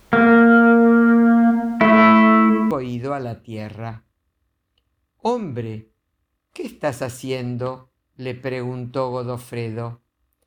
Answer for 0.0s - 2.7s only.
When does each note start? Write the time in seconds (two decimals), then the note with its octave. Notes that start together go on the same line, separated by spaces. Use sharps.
0.13 A#3
1.81 A3 E4